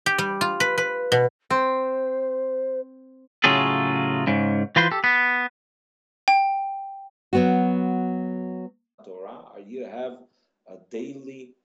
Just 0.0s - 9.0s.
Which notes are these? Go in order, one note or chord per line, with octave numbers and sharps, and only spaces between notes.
G4
G3
F4
B4
B4
B2
C4 C5
A2 C#3 F#3 F4 G#4 A4
G#2 C#3
E3 F4 B4 C5 C6
G4 A4
B3
G5
F#3 B3 F#4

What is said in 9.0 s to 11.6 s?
Torah? Are you have a daily